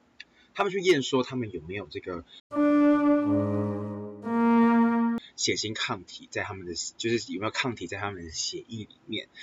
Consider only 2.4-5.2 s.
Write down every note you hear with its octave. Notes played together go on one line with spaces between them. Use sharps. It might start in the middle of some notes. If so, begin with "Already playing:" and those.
D4
G#2
A#3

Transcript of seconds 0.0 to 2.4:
他们去验说他们有没有这个